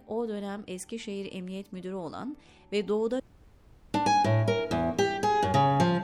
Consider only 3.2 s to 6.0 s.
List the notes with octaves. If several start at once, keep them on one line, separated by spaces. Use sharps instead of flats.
D4
G#5
A2
A#4
E2
G4
G#4
F#2
C#3
F3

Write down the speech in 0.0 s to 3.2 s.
o dönem Eskişehir Emniyet Müdürü olan ve doğuda